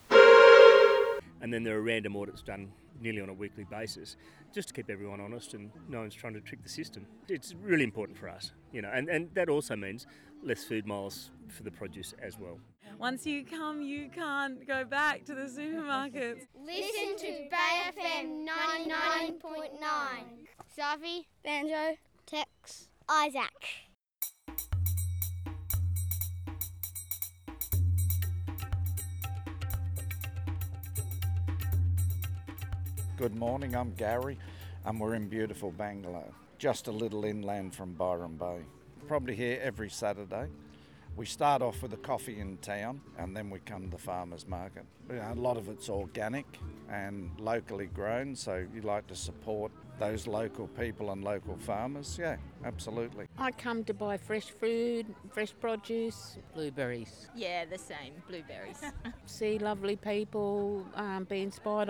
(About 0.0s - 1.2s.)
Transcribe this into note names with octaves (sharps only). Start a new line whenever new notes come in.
G#4 A#4 C5 C#5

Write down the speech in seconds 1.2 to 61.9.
And then there are random audits done nearly on a weekly basis just to keep everyone honest and no one's trying to trick the system. It's really important for us, you know, and, and that also means less food miles for the produce as well. Once you come, you can't go back to the supermarkets. Listen to Bay FM 99.9. Safi, Banjo, Tex, Isaac. Good morning, I'm Gary, and we're in beautiful Bangalow, just a little inland from Byron Bay. Probably here every Saturday. We start off with a coffee in town and then we come to the farmers market. You know, a lot of it's organic and locally grown, so you like to support those local people and local farmers. Yeah, absolutely. I come to buy fresh food, fresh produce, blueberries. Yeah, the same, blueberries. See lovely people, um, be inspired.